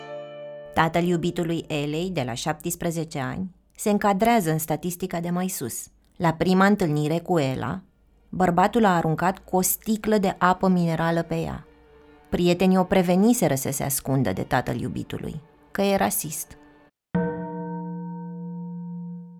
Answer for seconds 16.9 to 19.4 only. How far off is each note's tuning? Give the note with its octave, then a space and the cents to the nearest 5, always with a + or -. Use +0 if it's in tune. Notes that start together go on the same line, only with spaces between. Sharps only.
F3 -10